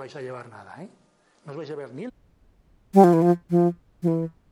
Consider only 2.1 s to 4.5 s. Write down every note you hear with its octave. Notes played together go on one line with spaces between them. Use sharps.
G3
F3
E3
F3
F3
F3
E3